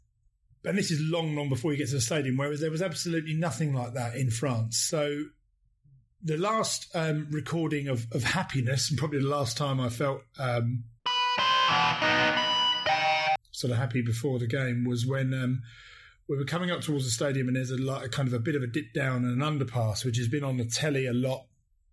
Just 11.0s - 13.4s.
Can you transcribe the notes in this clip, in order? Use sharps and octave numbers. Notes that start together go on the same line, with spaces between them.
B4
G3 C5
B2 E3
B3 D#4
B5
D#5 G5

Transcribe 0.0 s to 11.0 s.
and this is long, long before you get to the stadium, whereas there was absolutely nothing like that in France. So the last um, recording of, of happiness, and probably the last time I felt um,